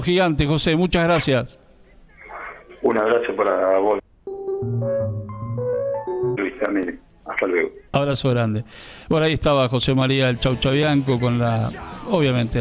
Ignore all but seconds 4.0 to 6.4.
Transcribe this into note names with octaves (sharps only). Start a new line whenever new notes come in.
G4
G4
A#2
C#5
G#2
C6
A#2
B4
C#5
A5
F#4
C3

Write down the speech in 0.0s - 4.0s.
gigante, José, muchas gracias. Un abrazo para vos,